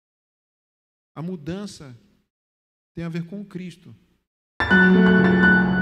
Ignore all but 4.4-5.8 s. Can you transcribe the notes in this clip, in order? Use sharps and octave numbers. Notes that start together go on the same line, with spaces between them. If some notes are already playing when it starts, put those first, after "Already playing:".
A6
F#3 F#6
A3
F#6
C#2
A6
A3 F#6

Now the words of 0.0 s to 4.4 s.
A mudança tem a ver com Cristo.